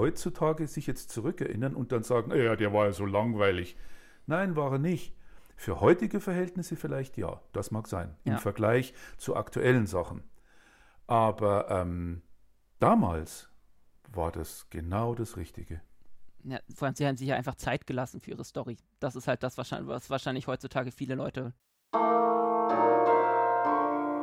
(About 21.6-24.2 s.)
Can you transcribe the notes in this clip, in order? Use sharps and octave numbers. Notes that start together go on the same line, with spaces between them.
E3 A3 A#3
A#2 F#3 D#4
A#4 C5 E5 F5
D3 C#6